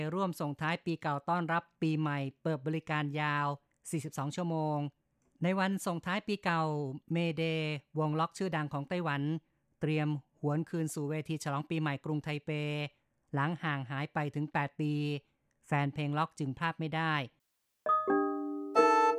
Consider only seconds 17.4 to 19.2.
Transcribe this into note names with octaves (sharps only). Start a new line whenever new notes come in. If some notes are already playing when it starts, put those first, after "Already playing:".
D#5 D#6
D4 G4
D#4 A4 A#4 E5 A5